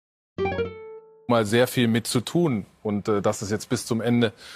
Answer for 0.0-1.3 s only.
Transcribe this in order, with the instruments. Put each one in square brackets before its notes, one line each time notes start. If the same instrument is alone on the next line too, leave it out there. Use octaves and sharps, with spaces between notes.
[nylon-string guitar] G4
G5
C#5
A#4
A4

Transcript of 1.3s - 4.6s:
mal sehr viel mit zu tun. Und äh, dass es jetzt bis zum Ende